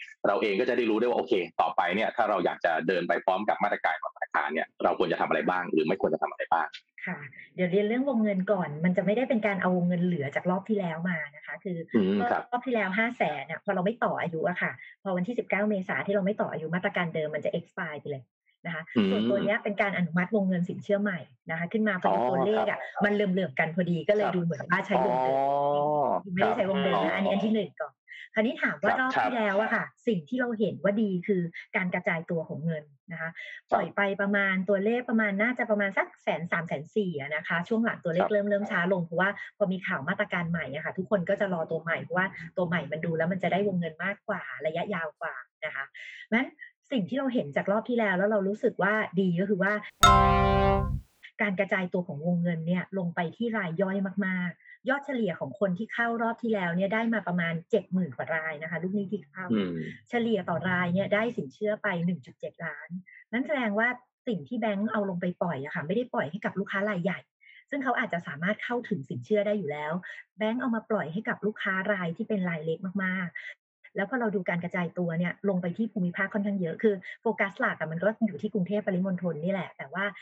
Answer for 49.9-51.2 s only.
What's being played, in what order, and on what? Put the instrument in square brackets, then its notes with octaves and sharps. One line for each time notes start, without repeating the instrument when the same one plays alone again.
[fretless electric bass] F#1 C2 [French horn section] G3 [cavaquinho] C5 F5 [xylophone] E6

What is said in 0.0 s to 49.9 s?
เราเองก็จะได้รู้ได้ว่าโอเค ต่อไปเนี่ยถ้าเราอยากจะเดินไปพร้อมกับมาตรการของธนาคารเนี่ยเราควรจะทำอะไรบ้าง หรือไม่ควรจะทำอะไรบ้างค่ะเดี๋ยวเรียนเรื่องวงเงินก่อน มันจะไม่ได้เป็นการเอาวงเงินเหลือจากรอบที่แล้วมานะคะ คือรอบที่แล้วห้าแสนเนี่ยพอเราไม่ต่ออายุอะค่ะ พอวันที่สิบเก้าเมษาที่เราไม่ต่ออายุมาตรการเดิมมันจะ expire ไปเลย นะคะส่วนตัวนี้เป็นการอนุมัติวงเงินสินเชื่อใหม่นะคะ ขึ้นมาพอดีตัวเลขอะมันเลื่อมๆกันพอดีก็เลยดูเหมือนว่าใช้วงเดิมไม่ได้ใช้วงเดิมนะอันนี้อันที่หนึ่งก่อนคราวนี้ถามว่ารอบที่แล้วอะค่ะ สิ่งที่เราเห็นว่าดีคือการกระจายตัวของเงินนะคะปล่อยไปประมาณตัวเลขประมาณน่าจะประมาณสักแสนสามแสนสี่นะคะ ช่วงหลังตัวเลขเริ่มเริ่มช้าลงเพราะว่าพอมีข่าวมาตรการใหม่อะค่ะ ทุกคนก็จะรอตัวใหม่เพราะว่าตัวใหม่มันดูแล้วมันจะได้วงเงินมากกว่าระยะยาวกว่านะคะนั้นสิ่งที่เราเห็นจากรอบที่แล้ว แล้วเรารู้สึกว่าดีก็คือว่า